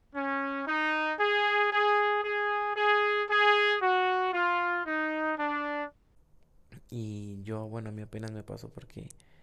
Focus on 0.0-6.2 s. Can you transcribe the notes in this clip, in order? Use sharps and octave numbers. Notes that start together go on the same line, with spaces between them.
C#4
D#4
G#4
G#4
G#4
G#4
G#4
F#4
F4
D#4
D4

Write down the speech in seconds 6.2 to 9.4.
Y yo, bueno, a mí apenas me pasó porque